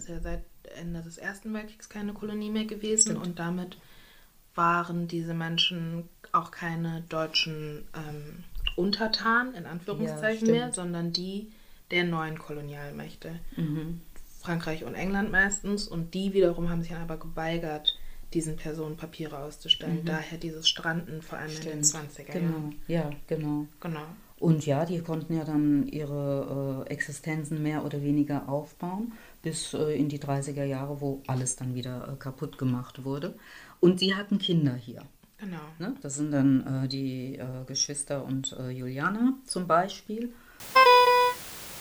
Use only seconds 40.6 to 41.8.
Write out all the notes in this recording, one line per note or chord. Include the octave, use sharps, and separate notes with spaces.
C5
B4
B4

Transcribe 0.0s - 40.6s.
ist ja seit Ende des Ersten Weltkriegs keine Kolonie mehr gewesen Stimmt. und damit waren diese Menschen auch keine deutschen ähm, Untertanen, in Anführungszeichen ja, mehr, sondern die der neuen Kolonialmächte. Mhm. Frankreich und England meistens. Und die wiederum haben sich dann aber geweigert, diesen Personen Papiere auszustellen. Mhm. Daher dieses Stranden, vor allem Stimmt. in den 20er Jahren. Genau, ja, genau. Genau. Und ja, die konnten ja dann ihre äh, Existenzen mehr oder weniger aufbauen, bis äh, in die 30er Jahre, wo alles dann wieder äh, kaputt gemacht wurde. Und sie hatten Kinder hier. Genau. Ne? Das sind dann äh, die äh, Geschwister und äh, Juliana zum Beispiel.